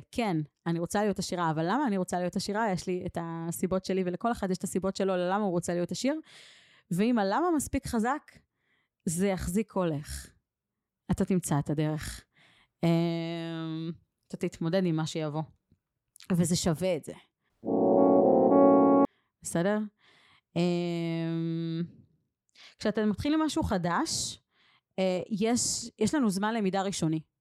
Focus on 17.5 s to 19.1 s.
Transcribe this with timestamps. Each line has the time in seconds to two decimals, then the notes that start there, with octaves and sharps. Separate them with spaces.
17.64 B1 A2 F#3 A#3 C#4
17.93 C#4
18.22 C4
18.49 C#4